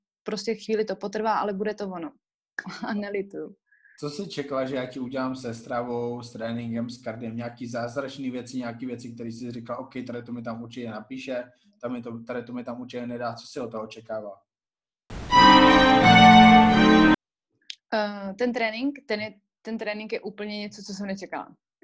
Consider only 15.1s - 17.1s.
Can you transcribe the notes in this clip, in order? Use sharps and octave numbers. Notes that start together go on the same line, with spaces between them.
D3 G3 C4 D#4 B5
G5
A#2 F3 A3 D4 F#5
D3 F#3 A3 C4 D#4 G5